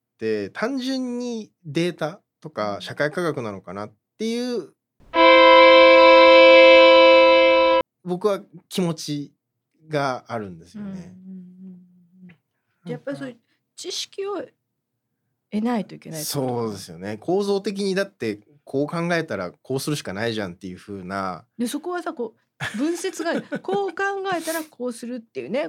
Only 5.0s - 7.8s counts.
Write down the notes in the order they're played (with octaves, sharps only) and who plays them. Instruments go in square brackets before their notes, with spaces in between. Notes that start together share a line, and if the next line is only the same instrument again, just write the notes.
[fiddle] E4 C5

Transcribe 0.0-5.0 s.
て単純にデータとか社会科学なのかなっていう